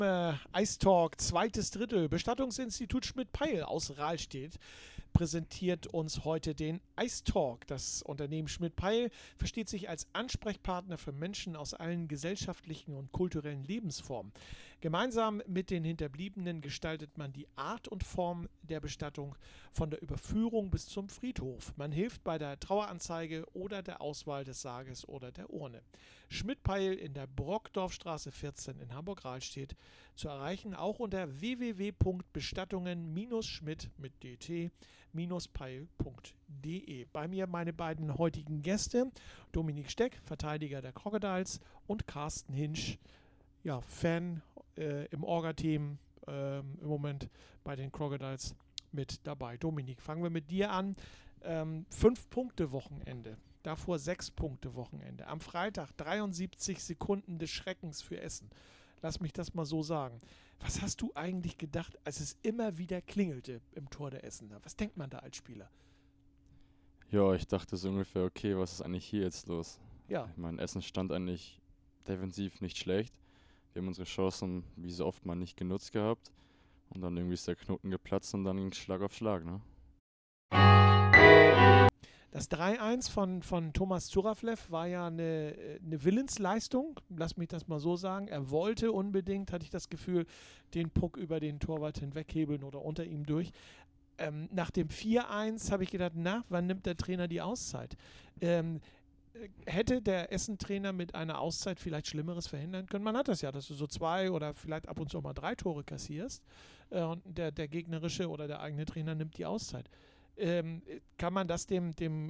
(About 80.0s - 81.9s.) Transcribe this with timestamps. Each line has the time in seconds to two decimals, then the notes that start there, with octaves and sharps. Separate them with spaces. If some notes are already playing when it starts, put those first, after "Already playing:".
80.50 G2 F#4 G#4
81.13 D#3 E4 F#4 G#4 A#4 B4 B6
81.53 G2 B3 C4 F#4 G4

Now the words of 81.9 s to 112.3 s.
Das 3-1 von, von Thomas Zuraflev war ja eine, eine Willensleistung, lass mich das mal so sagen. Er wollte unbedingt, hatte ich das Gefühl, den Puck über den Torwart hinweghebeln oder unter ihm durch. Ähm, nach dem 4-1 habe ich gedacht, na, wann nimmt der Trainer die Auszeit? Ähm, hätte der Essen-Trainer mit einer Auszeit vielleicht Schlimmeres verhindern können? Man hat das ja, dass du so zwei oder vielleicht ab und zu mal drei Tore kassierst äh, und der, der gegnerische oder der eigene Trainer nimmt die Auszeit. Ähm, kann man das dem, dem